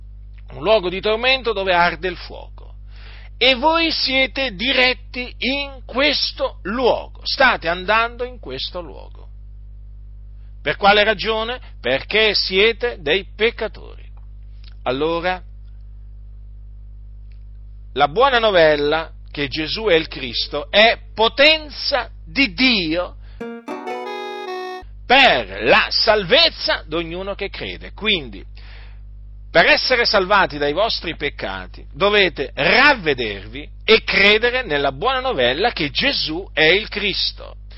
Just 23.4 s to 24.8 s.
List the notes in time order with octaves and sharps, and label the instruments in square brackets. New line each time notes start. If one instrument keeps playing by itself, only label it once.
[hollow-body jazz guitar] A#3
[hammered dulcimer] B2 D#4 [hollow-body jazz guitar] D4 F#4
[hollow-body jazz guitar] A4 B4 [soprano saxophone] F#5
[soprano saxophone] G#4
F#4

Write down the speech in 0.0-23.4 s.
un luogo di tormento dove arde il fuoco. E voi siete diretti in questo luogo, state andando in questo luogo. Per quale ragione? Perché siete dei peccatori. Allora, la buona novella che Gesù è il Cristo è potenza di Dio